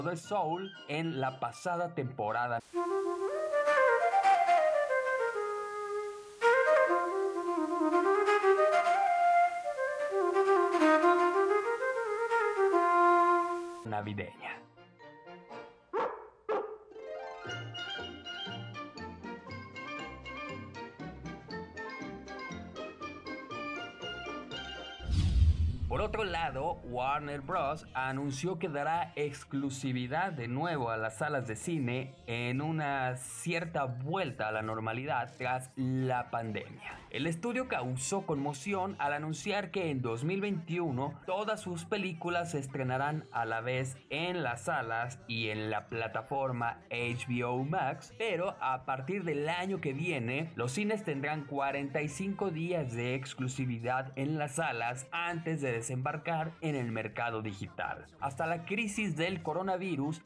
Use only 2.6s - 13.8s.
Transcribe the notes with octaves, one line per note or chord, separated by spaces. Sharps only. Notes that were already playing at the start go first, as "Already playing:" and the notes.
F4
G4
F4
G4
D5
D#5
D5
D5
C5
A#4
F5
G5
G5
F5
F5
D#5
D5
C5
C5
A#4
G#4
A#4
C5
D#5
C5
F4
G4
F4
F4
D#4
F4
D#4
F4
G4
G#4
G#4
G4
D#5
F5
F5
G5
F5
D5
C5
D5
D5
G4
F4
G4
G4
F4
F4
D#4
F4
F4
G4
G#4
A#4
C5
A#4
G#4
A#4
A#4
G#4
G4
F4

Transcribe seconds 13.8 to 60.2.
navideña. Por otro lado, Warner Bros. anunció que dará exclusividad de nuevo a las salas de cine en una cierta vuelta a la normalidad tras la pandemia. El estudio causó conmoción al anunciar que en 2021 todas sus películas se estrenarán a la vez en las salas y en la plataforma HBO Max, pero a partir del año que viene los cines tendrán 45 días de exclusividad en las salas antes de desembarcar en el mercado digital. Hasta la crisis del coronavirus,